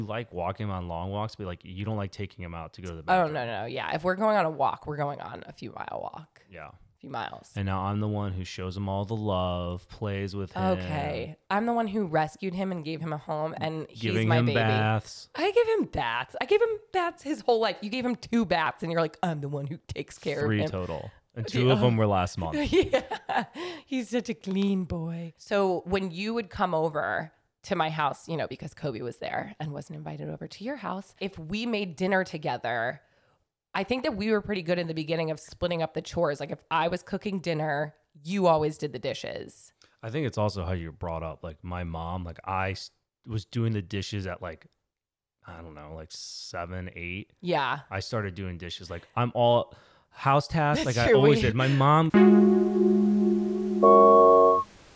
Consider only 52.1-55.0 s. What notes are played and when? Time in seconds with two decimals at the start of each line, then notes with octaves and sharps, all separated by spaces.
52.14 G#3 F4 F#4
53.83 F#2 C#6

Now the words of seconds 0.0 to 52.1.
like walking him on long walks, but like you don't like taking him out to go to the oh, bathroom. no, no. Yeah. If we're going on a walk, we're going on a few mile walk, Yeah. Few miles. And now I'm the one who shows him all the love, plays with him, Okay. I'm the one who rescued him and gave him a home, and he's giving my him baby. baths. I gave him baths. I gave him baths his whole life. You gave him two baths, and you're like, I'm the one who takes care Three of him. total. And two of them were last month. yeah. He's such a clean boy. So when you would come over to my house, you know, because Kobe was there and wasn't invited over to your house, if we made dinner together, I think that we were pretty good in the beginning of splitting up the chores. Like if I was cooking dinner, you always did the dishes. I think it's also how you're brought up. Like my mom, like I was doing the dishes at like, I don't know, like seven, eight. Yeah. I started doing dishes. Like I'm all house tasks. That's like I always did. My mom